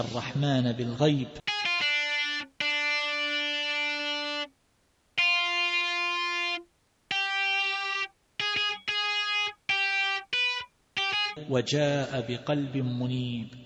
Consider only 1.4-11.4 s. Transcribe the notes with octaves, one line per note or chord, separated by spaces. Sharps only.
G#4
F4
D4
D4
F4
G4
G#4
G#4
G#4
G4
B4
G4
G#4